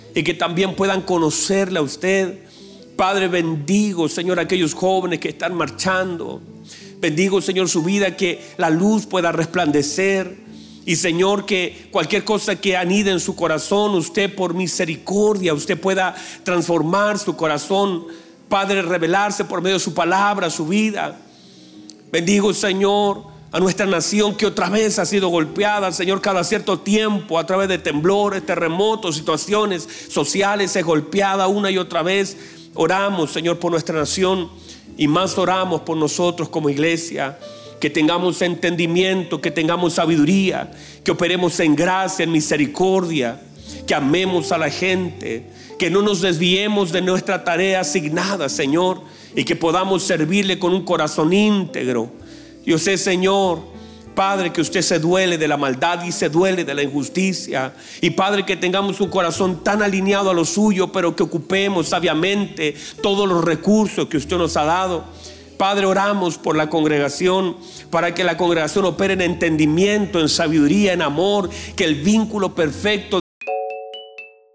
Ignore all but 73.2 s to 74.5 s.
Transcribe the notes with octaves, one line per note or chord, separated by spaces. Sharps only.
D#7
A4 C#5 F#5 E7
E7
F#7
E7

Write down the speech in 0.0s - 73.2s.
y que también puedan conocerle a usted. Padre, bendigo, Señor, a aquellos jóvenes que están marchando. Bendigo, Señor, su vida, que la luz pueda resplandecer. Y Señor, que cualquier cosa que anide en su corazón, usted por misericordia, usted pueda transformar su corazón. Padre, revelarse por medio de su palabra, su vida. Bendigo, Señor a nuestra nación que otra vez ha sido golpeada, Señor, cada cierto tiempo a través de temblores, terremotos, situaciones sociales, es golpeada una y otra vez. Oramos, Señor, por nuestra nación y más oramos por nosotros como iglesia. Que tengamos entendimiento, que tengamos sabiduría, que operemos en gracia, en misericordia, que amemos a la gente, que no nos desviemos de nuestra tarea asignada, Señor, y que podamos servirle con un corazón íntegro yo sé, Señor, Padre, que usted se duele de la maldad y se duele de la injusticia. Y Padre, que tengamos un corazón tan alineado a lo suyo, pero que ocupemos sabiamente todos los recursos que usted nos ha dado. Padre, oramos por la congregación, para que la congregación opere en entendimiento, en sabiduría, en amor, que el vínculo perfecto